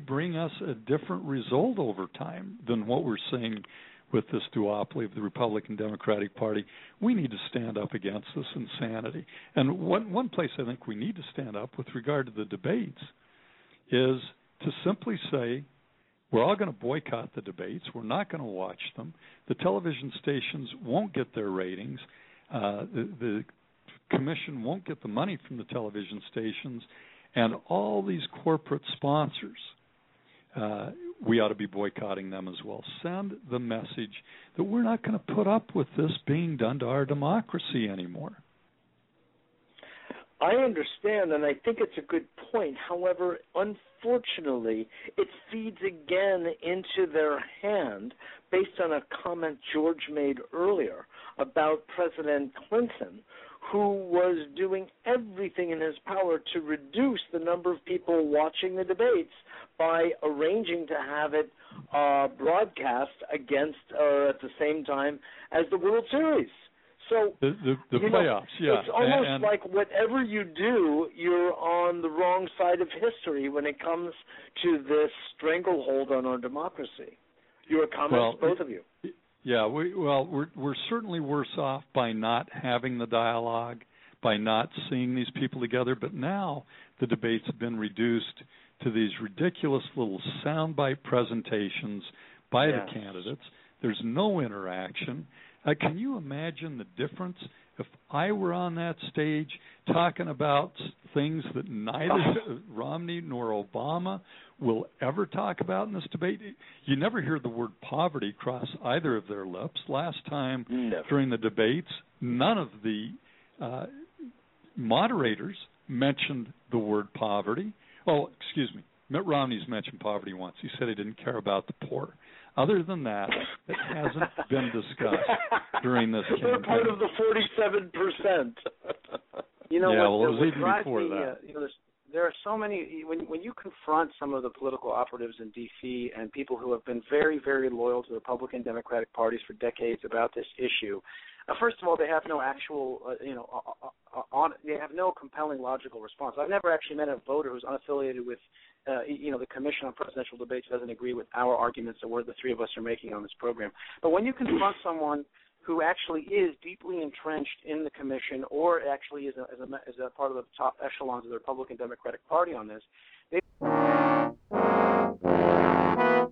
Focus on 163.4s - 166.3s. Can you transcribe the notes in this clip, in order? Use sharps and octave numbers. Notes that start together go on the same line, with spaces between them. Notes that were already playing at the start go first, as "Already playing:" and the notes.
A#2 D#3 C#4 D4
A#1 F#2 G#3 A#3 C4
G#1 F2
E3 A#3 B3 F#4 B4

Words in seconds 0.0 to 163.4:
bring us a different result over time than what we're seeing with this duopoly of the Republican Democratic Party. We need to stand up against this insanity. And one one place I think we need to stand up with regard to the debates is to simply say we're all going to boycott the debates. We're not going to watch them. The television stations won't get their ratings. Uh, the, the commission won't get the money from the television stations, and all these corporate sponsors. Uh, we ought to be boycotting them as well. Send the message that we're not going to put up with this being done to our democracy anymore. I understand, and I think it's a good point. However, unfortunately, it feeds again into their hand based on a comment George made earlier about President Clinton, who was doing everything in his power to reduce the number of people watching the debates by arranging to have it uh, broadcast against or uh, at the same time as the World Series. So the the, the playoffs, know, yeah. It's almost and, like whatever you do, you're on the wrong side of history when it comes to this stranglehold on our democracy. Your comments, well, both of you. Yeah, we well we're we're certainly worse off by not having the dialogue, by not seeing these people together, but now the debates have been reduced to these ridiculous little soundbite presentations by yes. the candidates. There's no interaction. Uh, can you imagine the difference if I were on that stage talking about things that neither Romney nor Obama will ever talk about in this debate? You never hear the word poverty cross either of their lips. Last time never. during the debates, none of the uh, moderators mentioned the word poverty. Oh, excuse me. Mitt Romney's mentioned poverty once. He said he didn't care about the poor. Other than that, it hasn't been discussed during this campaign. They're part of the forty-seven percent. You know yeah, what? well, it was what even before me, that. Uh, you know, there are so many when when you confront some of the political operatives in D.C. and people who have been very very loyal to the Republican Democratic parties for decades about this issue. Uh, first of all, they have no actual, uh, you know, uh, uh, on they have no compelling logical response. I've never actually met a voter who's unaffiliated with uh, you know, the Commission on Presidential Debates doesn't agree with our arguments that we're the three of us are making on this program. But when you confront someone who actually is deeply entrenched in the commission or actually is a, is a, is a part of the top echelons of the Republican Democratic Party on this, they